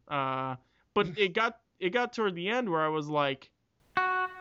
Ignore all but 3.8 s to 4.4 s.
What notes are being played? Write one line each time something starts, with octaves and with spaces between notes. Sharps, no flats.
F#4